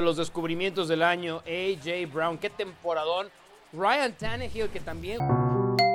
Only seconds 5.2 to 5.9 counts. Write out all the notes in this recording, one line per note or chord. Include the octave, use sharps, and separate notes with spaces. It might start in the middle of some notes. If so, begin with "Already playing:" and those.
Already playing: C#2 F#5
B2
G3
F5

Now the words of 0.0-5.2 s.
los descubrimientos del año, AJ Brown. Qué temporadón. Ryan Tannehill, que también